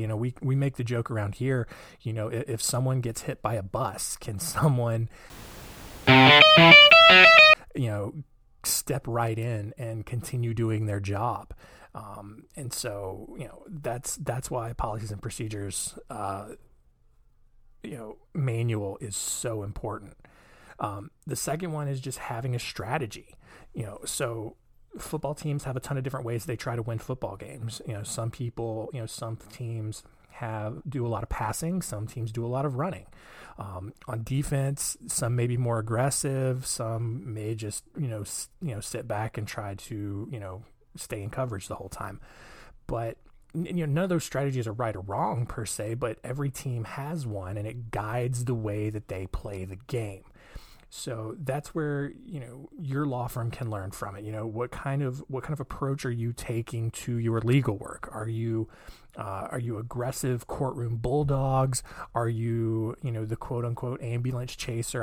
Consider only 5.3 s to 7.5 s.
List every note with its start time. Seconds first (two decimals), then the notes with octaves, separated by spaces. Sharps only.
6.08 C3
6.27 D3
6.42 D#5
6.57 E3
6.71 D5
6.92 E5
7.10 F#3
7.25 E5
7.39 D#5